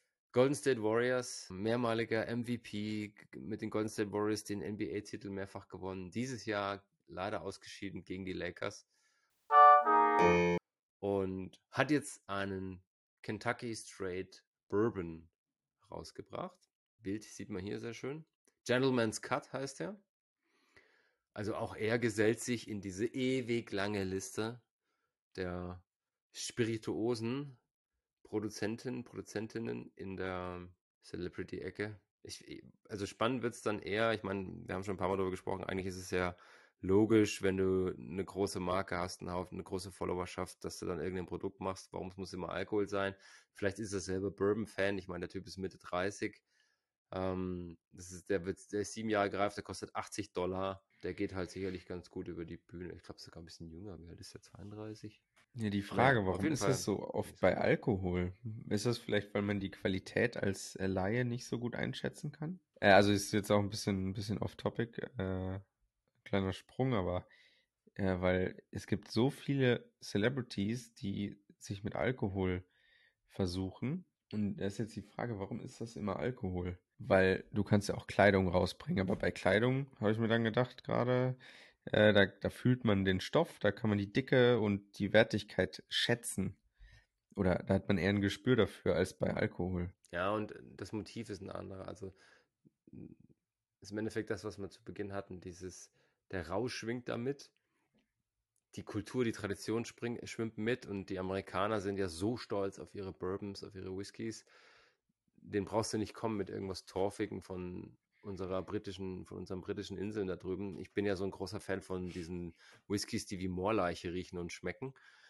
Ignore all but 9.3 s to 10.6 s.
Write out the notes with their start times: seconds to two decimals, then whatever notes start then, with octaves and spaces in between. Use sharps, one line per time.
9.50 A4 D5 F#5
9.83 A#3 D#4 G#4
10.19 F2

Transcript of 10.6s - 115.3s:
und hat jetzt einen Kentucky Straight Bourbon rausgebracht. Bild sieht man hier sehr schön. Gentleman's Cut heißt er. Also auch er gesellt sich in diese ewig lange Liste der spirituosen Produzenten, Produzentinnen in der Celebrity-Ecke. Ich, also spannend wird es dann eher, ich meine, wir haben schon ein paar Mal darüber gesprochen, eigentlich ist es ja logisch, wenn du eine große Marke hast, einen Haufen, eine große Followerschaft, dass du dann irgendein Produkt machst. Warum es muss immer Alkohol sein? Vielleicht ist er selber Bourbon-Fan. Ich meine, der Typ ist Mitte 30. Ähm, das ist, der, wird, der ist sieben Jahre gereift, der kostet 80 Dollar. Der geht halt sicherlich ganz gut über die Bühne. Ich glaube, sogar ein bisschen jünger. Wie alt ist der? 32? Ja, die Frage, warum ist Fall. das so oft bei Alkohol? Ist das vielleicht, weil man die Qualität als äh, Laie nicht so gut einschätzen kann? Äh, also ist jetzt auch ein bisschen, ein bisschen off-topic, äh, kleiner Sprung, aber äh, weil es gibt so viele Celebrities, die sich mit Alkohol versuchen. Und da ist jetzt die Frage, warum ist das immer Alkohol? Weil du kannst ja auch Kleidung rausbringen, aber bei Kleidung habe ich mir dann gedacht gerade, äh, da, da fühlt man den Stoff, da kann man die Dicke und die Wertigkeit schätzen. Oder da hat man eher ein Gespür dafür als bei Alkohol. Ja, und das Motiv ist ein anderer. Also ist im Endeffekt das, was wir zu Beginn hatten, dieses, der Rausch schwingt damit. Die Kultur, die Tradition spring, schwimmt mit und die Amerikaner sind ja so stolz auf ihre Bourbons, auf ihre Whiskys. Den brauchst du nicht kommen mit irgendwas Torfigen von unserer britischen, von unseren britischen Inseln da drüben. Ich bin ja so ein großer Fan von diesen Whiskys, die wie Moorleiche riechen und schmecken.